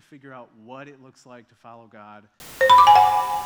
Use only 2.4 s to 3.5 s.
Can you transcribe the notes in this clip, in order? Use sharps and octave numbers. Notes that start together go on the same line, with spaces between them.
C5
B5
D6
G#5
F#5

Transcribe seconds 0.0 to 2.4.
figure out what it looks like to follow God